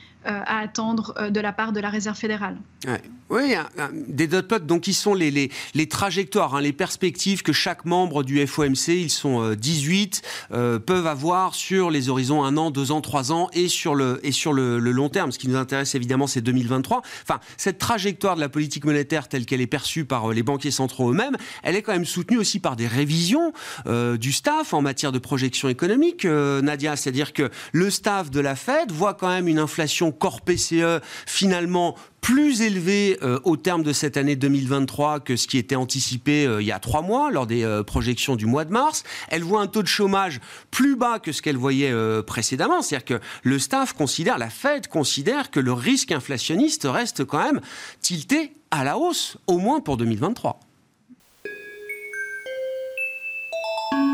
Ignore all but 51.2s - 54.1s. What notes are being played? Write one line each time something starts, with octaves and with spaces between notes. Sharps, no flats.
G#4
C#7
G6
C5
E7
E5
A5
A5
C#4